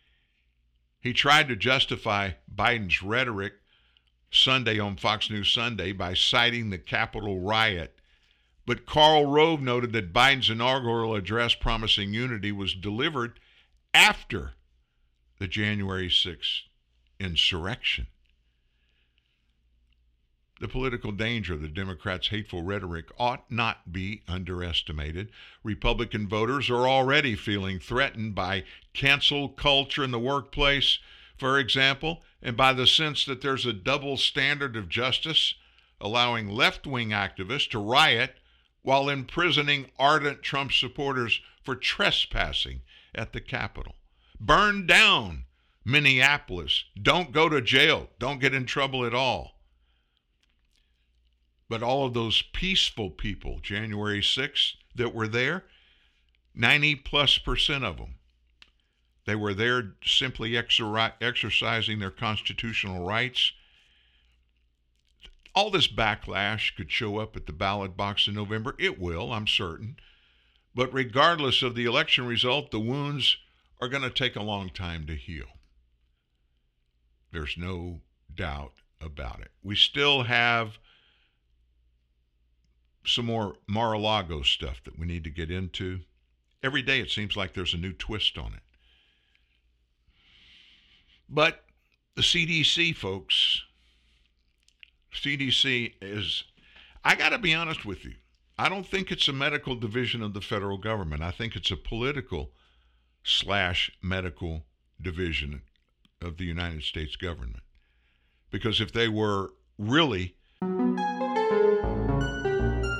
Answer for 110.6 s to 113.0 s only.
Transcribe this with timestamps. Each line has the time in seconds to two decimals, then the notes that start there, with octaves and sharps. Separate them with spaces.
110.62 F#3
110.79 B3
110.97 G#5
111.21 C5
111.36 A4
111.51 G#3
111.83 A1
112.08 C#3
112.21 F#6
112.45 G4
112.60 A#1
112.83 F6